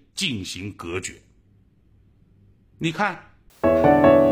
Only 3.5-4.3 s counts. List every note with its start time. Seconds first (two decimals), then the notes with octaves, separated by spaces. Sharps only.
3.64 E2 C#5 E5
3.84 D3 D5 F#5
4.04 E2 C#5 E5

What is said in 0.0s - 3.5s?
进行隔绝。你看。